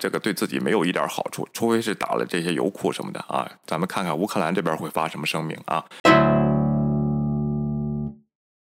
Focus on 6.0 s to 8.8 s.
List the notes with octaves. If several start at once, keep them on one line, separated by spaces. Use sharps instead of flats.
D2 C#3 F#3 E4 C5 E5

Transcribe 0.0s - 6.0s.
这个对自己没有一点好处，除非是打了这些油库什么的啊！咱们看看乌克兰这边会发什么声明啊？